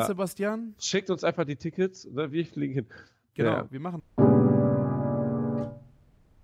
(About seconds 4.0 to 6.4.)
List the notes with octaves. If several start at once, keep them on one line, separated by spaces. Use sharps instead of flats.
G2 A#2 C#3 G3 G#3 B3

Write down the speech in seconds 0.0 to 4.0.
Ja. Sebastian? Schickt uns einfach die Tickets, ne? wir fliegen hin. Genau, Ja. wir machen